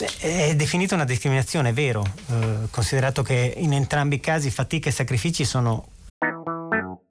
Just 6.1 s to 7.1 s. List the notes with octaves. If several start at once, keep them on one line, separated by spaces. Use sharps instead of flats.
E3 B3 D#4
E3
F#2 A3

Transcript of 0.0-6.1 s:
è definita una discriminazione, è vero, eh, considerato che in entrambi i casi fatica e sacrifici sono